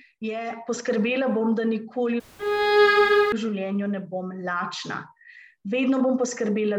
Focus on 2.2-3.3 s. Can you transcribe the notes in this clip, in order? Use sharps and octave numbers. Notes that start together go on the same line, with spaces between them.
G#4